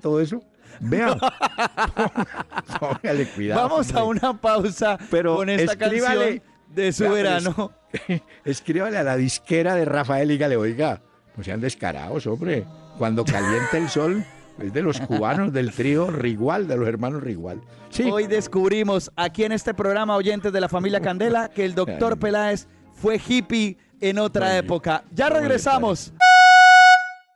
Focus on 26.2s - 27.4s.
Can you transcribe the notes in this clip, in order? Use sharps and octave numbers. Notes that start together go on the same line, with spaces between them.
F#5